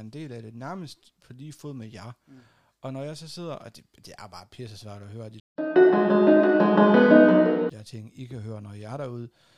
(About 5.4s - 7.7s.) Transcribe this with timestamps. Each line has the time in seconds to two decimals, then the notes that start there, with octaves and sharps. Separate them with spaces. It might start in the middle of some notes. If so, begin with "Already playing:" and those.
5.58 D#4
5.76 F#4
5.93 G#3
6.10 G#3
6.27 D#4
6.43 F#4
6.60 G#3
6.77 G#3
6.94 B3
7.11 D#4
7.28 F#3
7.46 A#4